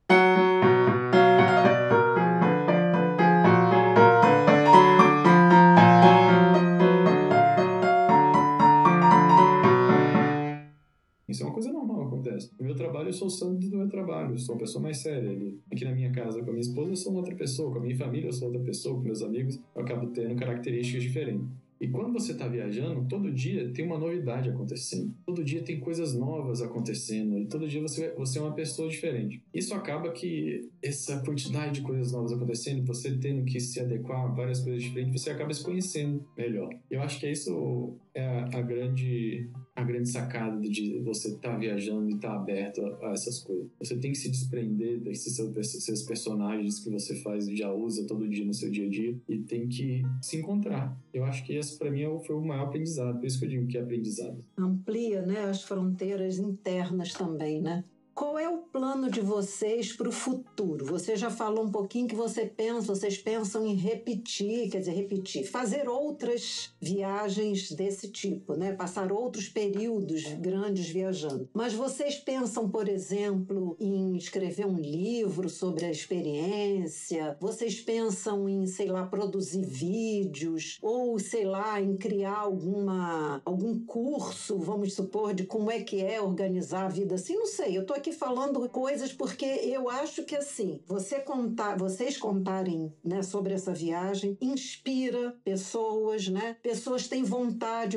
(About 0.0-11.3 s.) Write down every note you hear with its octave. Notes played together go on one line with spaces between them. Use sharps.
F#3 F#5
F#3
B2
B2
F#3 F5
B2 F#5
F5
D#5
B2 D5
B2 A#4
F3 G#4
D3 B4
F3 D5
D3 B4
F3 G#4
A#2 F#4
F#3 G#4
A#2 A#4
D3 B4
D3 D5
A#5
F#3 B5
D3 D6
F3 B5
F3 A#5
A#2 G#5
F#3 G#5
F3 F5
F3 D#5
F#3 B4
D3 D#5
A#2 F5
F#3 D#5
F#3 F5
D3 A#5
D3 B5
D3 A#5
F3 D6
A#5
D3 B5
A#5
F#3 B5
B2
D3
D3